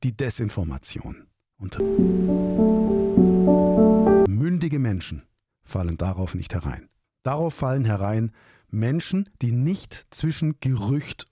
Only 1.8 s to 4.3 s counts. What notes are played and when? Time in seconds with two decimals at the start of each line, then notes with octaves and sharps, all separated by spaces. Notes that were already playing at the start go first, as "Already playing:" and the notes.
Already playing: A3 G4
1.98 F#3
2.28 D4
2.58 A3
2.87 G4
3.17 F#3
3.47 D4
3.77 A3
4.06 G4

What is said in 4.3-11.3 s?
mündige Menschen fallen darauf nicht herein. Darauf fallen herein Menschen, die nicht zwischen Gerücht